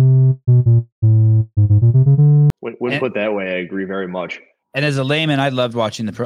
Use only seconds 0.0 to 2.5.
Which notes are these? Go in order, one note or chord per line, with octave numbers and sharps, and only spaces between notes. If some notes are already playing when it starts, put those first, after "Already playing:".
Already playing: C3
B2
A#2
A2
G#2
G#2
A#2
C3
C#3
D3